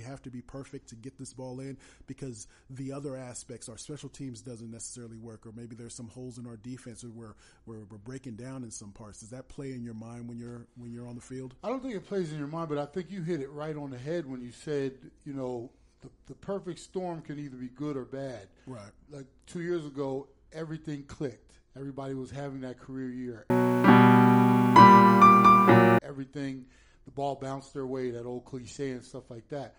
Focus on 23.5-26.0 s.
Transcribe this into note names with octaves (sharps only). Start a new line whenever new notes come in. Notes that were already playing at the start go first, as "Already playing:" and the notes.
Already playing: B2 F#3
B2 G3
A#2 G3 B5
D6
D6
A#2 F#3